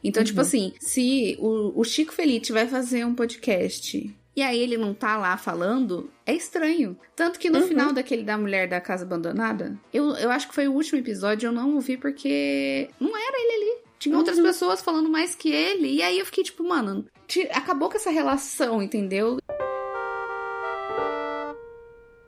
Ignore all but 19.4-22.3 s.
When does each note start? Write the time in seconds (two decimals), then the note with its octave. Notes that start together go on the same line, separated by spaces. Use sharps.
19.49 D5
19.59 G4 C5
19.94 A#4
20.28 G4
20.63 E5
20.89 A4
20.97 D4 A#4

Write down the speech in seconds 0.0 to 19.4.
Então, tipo assim, se o, o Chico Felite vai fazer um podcast e aí ele não tá lá falando, é estranho. Tanto que no Uhum. final daquele da mulher da casa abandonada, eu, eu acho que foi o último episódio, eu não ouvi porque não era ele ali. Tinha outras Uhum. pessoas falando mais que ele. E aí eu fiquei tipo, mano, acabou com essa relação, entendeu?